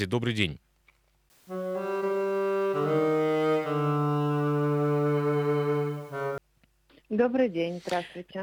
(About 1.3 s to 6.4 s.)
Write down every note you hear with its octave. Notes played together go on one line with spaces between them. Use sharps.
F#3
G3
G3
D3
D#3
D3
C#3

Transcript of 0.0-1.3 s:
Добрый день.